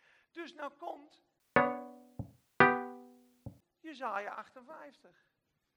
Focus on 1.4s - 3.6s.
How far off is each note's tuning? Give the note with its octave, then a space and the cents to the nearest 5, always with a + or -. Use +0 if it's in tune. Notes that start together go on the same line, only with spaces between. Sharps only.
B3 +0 D4 -20 C#5 +0
B3 +0 G4 +0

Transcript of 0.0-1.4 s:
Dus nou komt